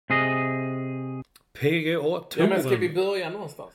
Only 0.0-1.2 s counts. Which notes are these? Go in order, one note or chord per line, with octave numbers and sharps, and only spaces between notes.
C3 G#4 D#5